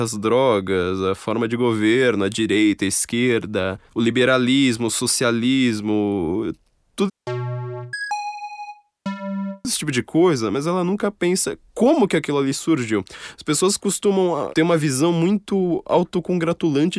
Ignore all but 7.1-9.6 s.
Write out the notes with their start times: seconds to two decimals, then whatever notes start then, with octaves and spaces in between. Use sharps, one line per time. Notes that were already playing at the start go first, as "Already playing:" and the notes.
7.27 B2
7.93 G#6
8.11 G#5
9.06 G3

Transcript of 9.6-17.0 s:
esse tipo de coisa, mas ela nunca pensa como que aquilo ali surgiu. As pessoas costumam ah, ter uma visão muito autocongratulante